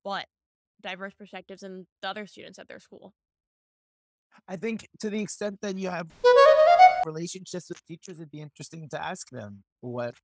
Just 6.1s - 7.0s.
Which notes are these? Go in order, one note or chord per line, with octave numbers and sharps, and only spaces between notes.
B4
C#5
D#5
D#5
F5
F#5